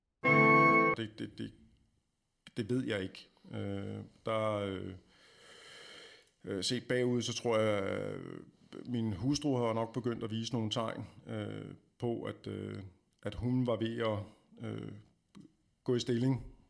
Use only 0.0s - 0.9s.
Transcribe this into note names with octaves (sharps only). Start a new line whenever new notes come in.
D3 E3 A3 C4 C#6